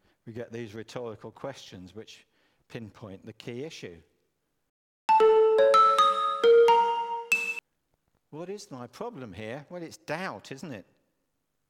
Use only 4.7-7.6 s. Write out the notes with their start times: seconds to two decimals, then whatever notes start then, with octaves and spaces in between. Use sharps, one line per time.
5.09 A5
5.20 A4
5.59 C#5
5.74 E6
5.99 D#6
6.44 A#4
6.68 A#5
7.32 E7